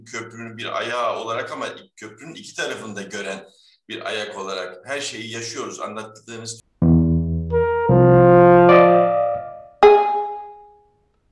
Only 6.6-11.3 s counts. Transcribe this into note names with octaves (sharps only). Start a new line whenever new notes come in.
E2
A#4
C2 F3
D5 D#5 F5
G#4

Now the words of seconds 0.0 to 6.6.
köprünün bir ayağı olarak ama köprünün iki tarafında gören bir ayak olarak her şeyi yaşıyoruz. Anlattığınız